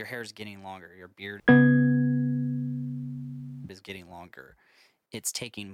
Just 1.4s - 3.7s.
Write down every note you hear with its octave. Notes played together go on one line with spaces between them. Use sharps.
C#3 B3 G#6